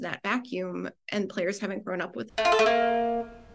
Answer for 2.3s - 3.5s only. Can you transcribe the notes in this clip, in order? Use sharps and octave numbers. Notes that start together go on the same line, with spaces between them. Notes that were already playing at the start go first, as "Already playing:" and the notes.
A3
F4
A4
A3
A#3